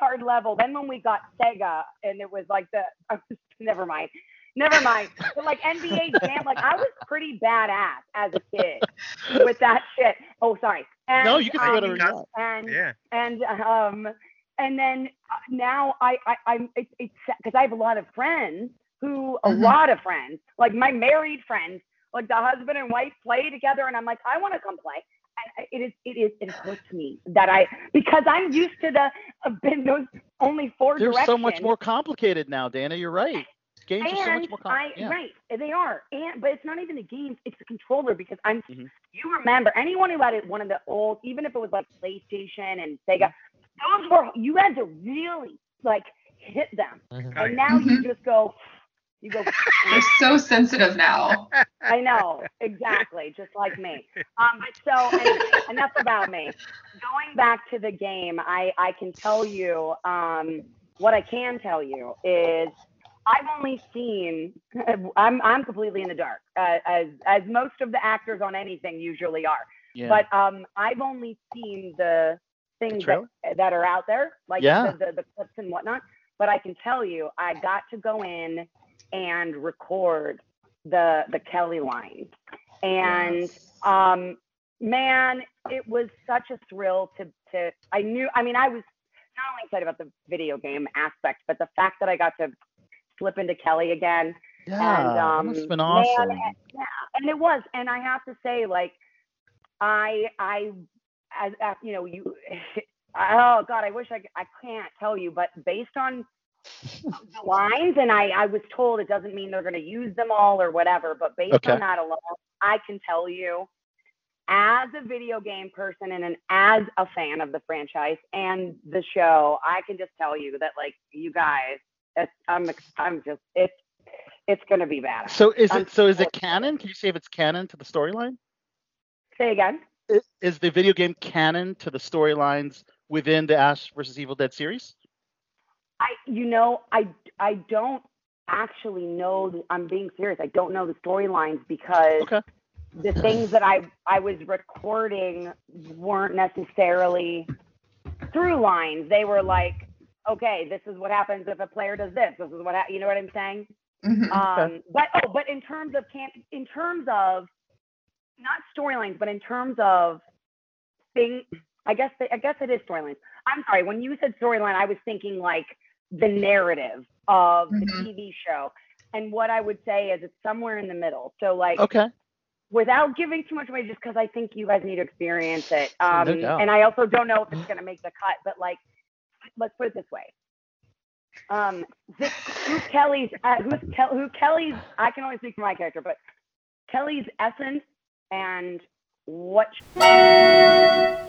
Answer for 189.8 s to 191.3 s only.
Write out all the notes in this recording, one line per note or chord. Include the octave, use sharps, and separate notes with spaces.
F#4 E5 F#5 A#5 E6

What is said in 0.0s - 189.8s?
hard level. Then when we got Sega, and it was like the, never mind. Never mind. But like NBA Jam, like I was pretty badass as a kid with that shit. Oh, sorry. And, No, you can say um, whatever you want. And Yeah. and um and then uh, now I, I I'm it, it's because I have a lot of friends who a Mhm. lot of friends like my married friends like the husband and wife play together and I'm like I want to come play and it is it is it hurts me that I because I'm used to the uh, been those only four They're so much more complicated now, Dana. You're right. Games are so And much more I. Yeah. right, they are. And but it's not even the games; it's the controller because I'm. Mhm. You remember anyone who had it, one of the old, even if it was like PlayStation and Sega, those were you had to really like hit them, Mhm. and now you Mhm. just go, you go. They're so sensitive now. I know exactly, just like me. Um, but so anyway, enough about me. Going back to the game, I I can tell you um, what I can tell you is I've only seen. I'm I'm completely in the dark, uh, as as most of the actors on anything usually are. yeah. But um, I've only seen the things that, that are out there, like Yeah. the, the the clips and whatnot. But I can tell you, I got to go in and record the the Kelly line, and Yes. um, man, it was such a thrill to to. I knew. I mean, I was not only excited about the video game aspect, but the fact that I got to slip into Kelly again yeah, and um, must been man, awesome. and- yeah, and it was. And I have to say, like, I, I, as, as you know, you, oh God, I wish I, I can't tell you, but based on the lines, and I, I was told it doesn't mean they're going to use them all or whatever, but based Okay. on that alone, I can tell you, as a video game person and an, as a fan of the franchise and the show, I can just tell you that, like, you guys, it's, I'm, I'm just, it's, it's going to be bad. So is it so is it canon? Can you say if it's canon to the storyline? Say again. I- Is the video game canon to the storylines within the Ash versus Evil Dead series? I, you know, I, I don't actually know. The, I'm being serious. I don't know the storylines because Okay. the things that I, I was recording weren't necessarily through lines. They were like, okay, this is what happens if a player does this. This is what, ha-, you know what I'm saying? Mhm. Um, but oh, but in terms of can in terms of not storylines, but in terms of thing, I guess I guess it is storylines. I'm sorry. When you said storyline, I was thinking like the narrative of the Mhm. TV show, and what I would say is it's somewhere in the middle. So like Okay. without giving too much away, just because I think you guys need to experience it. Um, No and I also don't know if it's gonna make the cut, but like, let's put it this way. Um, Vic, who Kelly's, uh, who's Kel, who Kelly's? I can only speak for my character, but Kelly's essence and what